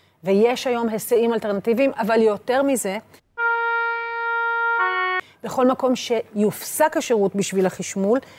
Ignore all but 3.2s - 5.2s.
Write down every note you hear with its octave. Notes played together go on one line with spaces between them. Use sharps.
A#4
F#4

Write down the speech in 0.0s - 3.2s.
ויש היום היסעים אלטרנטיביים, אבל יותר מזה,